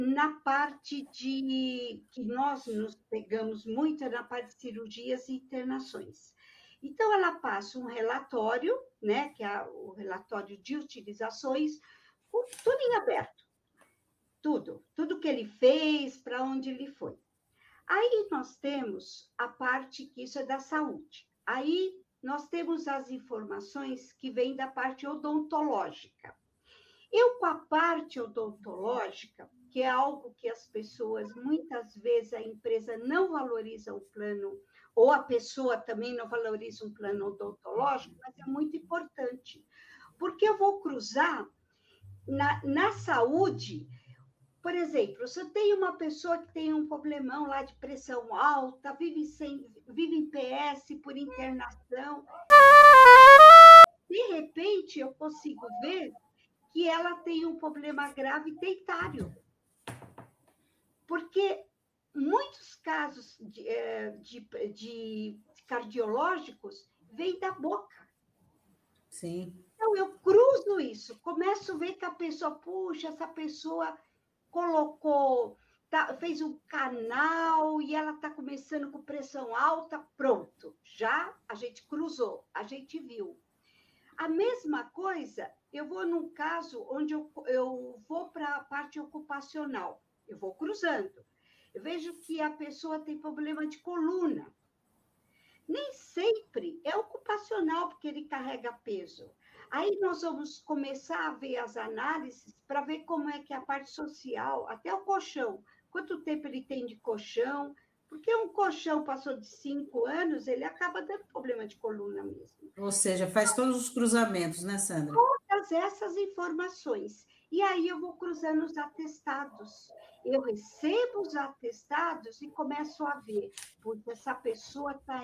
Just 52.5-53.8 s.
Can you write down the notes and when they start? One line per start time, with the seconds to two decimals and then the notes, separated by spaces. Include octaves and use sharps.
52.51 D5
52.60 C#5
52.71 D5
52.83 D5
52.93 C5
53.05 B4
53.16 C5
53.27 C#5
53.39 D#5
53.50 E5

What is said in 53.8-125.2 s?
de repente eu consigo ver que ela tem um problema grave dentário. Porque muitos casos de, é, de, de cardiológicos vêm da boca. Sim. Então, eu cruzo isso, começo a ver que a pessoa, puxa, essa pessoa colocou, tá, fez um canal e ela está começando com pressão alta, pronto. Já a gente cruzou, a gente viu. A mesma coisa, eu vou num caso onde eu, eu vou para a parte ocupacional, eu vou cruzando. Eu vejo que a pessoa tem problema de coluna. Nem sempre é ocupacional, porque ele carrega peso. Aí nós vamos começar a ver as análises para ver como é que é a parte social, até o colchão. Quanto tempo ele tem de colchão, porque um colchão passou de cinco anos, ele acaba dando problema de coluna mesmo. Ou seja, faz todos os cruzamentos, né, Sandra? Todas essas informações. E aí eu vou cruzando os atestados. Eu recebo os atestados e começo a ver, porque essa pessoa está